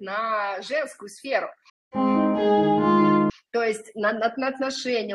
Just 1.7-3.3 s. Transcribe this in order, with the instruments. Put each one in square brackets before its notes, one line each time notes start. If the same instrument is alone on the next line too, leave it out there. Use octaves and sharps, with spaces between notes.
[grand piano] G#3 [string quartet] C4
[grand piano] D#4
[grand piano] G#3 [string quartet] G#4
[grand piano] D#3
[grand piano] G#3 [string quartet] F4
[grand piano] D#3